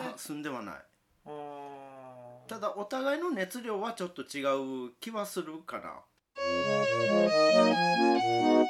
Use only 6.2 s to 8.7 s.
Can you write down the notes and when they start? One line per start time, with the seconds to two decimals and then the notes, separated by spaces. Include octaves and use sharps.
6.38 F2 C#5
6.60 C#3 G#3
6.82 A#2
7.05 F3 G#3
7.27 D#3 D#5
7.49 F#3 A#3 D#4
7.71 F3 G#5
7.94 A#3 C#4 F4
8.17 A#2 F#5
8.39 G#3 B3 D#4 F#4